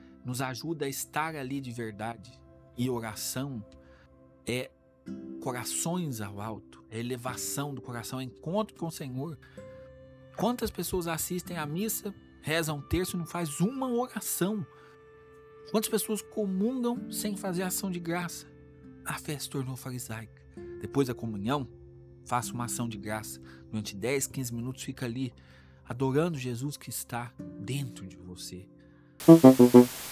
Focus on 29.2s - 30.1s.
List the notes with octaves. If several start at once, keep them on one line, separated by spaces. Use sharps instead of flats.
E3
C3
B2
B2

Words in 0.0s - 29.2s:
nos ajuda a estar ali de verdade. E oração é corações ao alto, é elevação do coração, é encontro com o Senhor. Quantas pessoas assistem à missa, rezam um terço e não faz uma oração? Quantas pessoas comungam sem fazer ação de graça? A fé se tornou farisaica. Depois da comunhão, faça uma ação de graça. Durante 10, 15 minutos fica ali, adorando Jesus que está dentro de você.